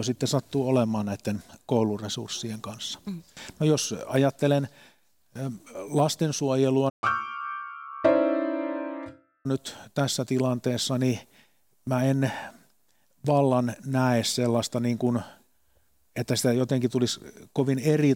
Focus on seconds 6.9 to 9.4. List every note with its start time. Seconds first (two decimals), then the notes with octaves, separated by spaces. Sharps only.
7.03 C#6 D6 E6 F6 G6
8.04 C#4 D#4 E4 C5 D5 E5